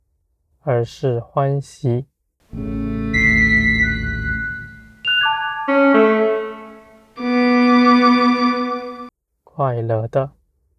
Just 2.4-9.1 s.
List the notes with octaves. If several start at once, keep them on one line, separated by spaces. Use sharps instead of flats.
A1 C#3 A3
D#1 A1 D2 B6 C7
F#6
F#6 F7
A5 D6 G#6
C#4
A3
B3 D6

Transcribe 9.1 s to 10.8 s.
快乐的